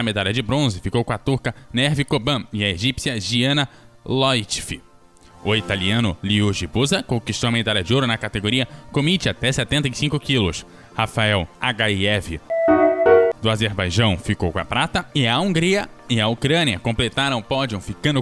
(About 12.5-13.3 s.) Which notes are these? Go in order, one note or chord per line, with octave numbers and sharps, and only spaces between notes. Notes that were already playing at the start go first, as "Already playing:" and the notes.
Already playing: E5
D#4 F#4
F#4 A#4 E5